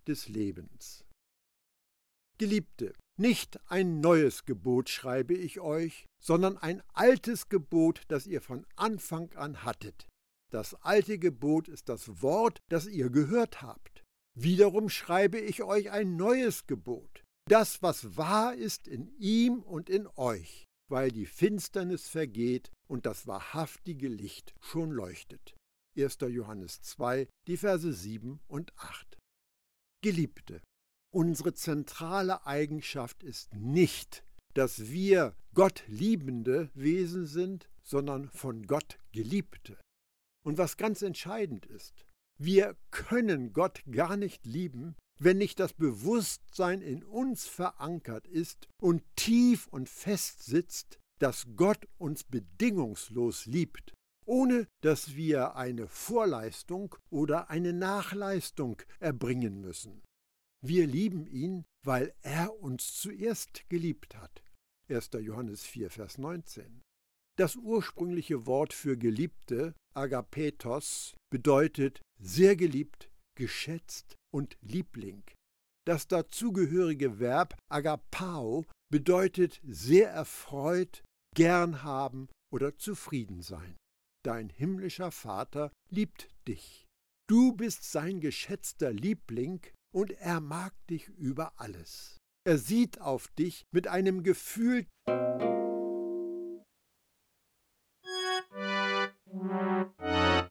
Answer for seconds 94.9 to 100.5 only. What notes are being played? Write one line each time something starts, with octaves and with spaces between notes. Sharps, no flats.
B2 C4 D#5
G#3 A#3 F4
F#4 G#6
G3 B4 D5
F#3 G3
F2 C#4 D#4 A4 D#5 F#5